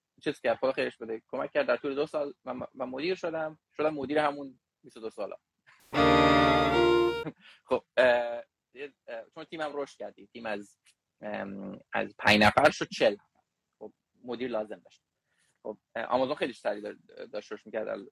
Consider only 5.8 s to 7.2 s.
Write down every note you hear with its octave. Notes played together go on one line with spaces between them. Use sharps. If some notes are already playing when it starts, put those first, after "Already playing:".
D#2 C#3 D4 A4 A#4 D#5 F5
F4 A#4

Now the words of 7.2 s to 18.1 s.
خب چون تیمم رشد کردی تیم از از 5 نفر شد 40 خب مدیر لازم داشت. خب آمازون خیلی سریع داشت رشد می‌کرد.